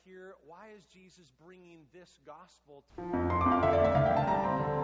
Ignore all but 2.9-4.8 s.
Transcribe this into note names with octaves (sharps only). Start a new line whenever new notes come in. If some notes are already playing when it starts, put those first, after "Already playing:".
F3
F2
F3 C6
D6
F2
F5
D3 E5
D5
A3
E5
D2 F5
G5
D2
A5
G3 A#5
C4
D3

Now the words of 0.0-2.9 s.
here, why is Jesus bringing this gospel